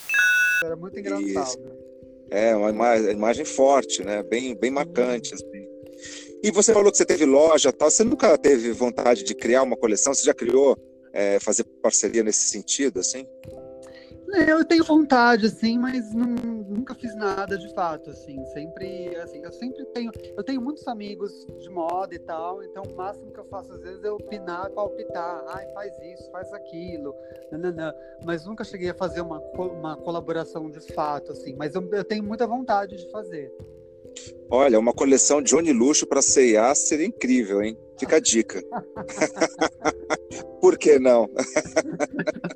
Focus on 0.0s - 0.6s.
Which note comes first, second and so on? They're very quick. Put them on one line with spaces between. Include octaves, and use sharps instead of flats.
E7 G#6 F#6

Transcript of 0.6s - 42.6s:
Era muito engraçado. Isso. É, uma imagem, imagem forte, né? Bem, bem marcante. Assim. E você falou que você teve loja, tal. Você nunca teve vontade de criar uma coleção? Você já criou é, fazer parceria nesse sentido, assim? É, eu tenho vontade, assim, mas não, nunca fiz nada de fato, assim. Sempre, assim, eu sempre tenho, eu tenho muitos amigos de moda e tal, então o máximo que eu faço às vezes é opinar, palpitar, ai, faz isso, faz aquilo, nananã. mas nunca cheguei a fazer uma, uma colaboração de fato, assim. Mas eu, eu tenho muita vontade de fazer. Olha, uma coleção Johnny Luxo para C&A seria incrível, hein? Fica a dica. Por que não?